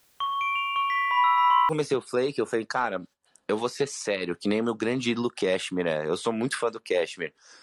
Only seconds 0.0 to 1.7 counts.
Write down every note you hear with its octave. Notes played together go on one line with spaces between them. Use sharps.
C#6
D7
F7
C#6
B6
B5
E6
B5
C6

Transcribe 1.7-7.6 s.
comecei o Flake, eu falei, cara, eu vou ser sério, que nem o meu grande ídolo Cashmere é. Eu sou muito fã do Cashmere.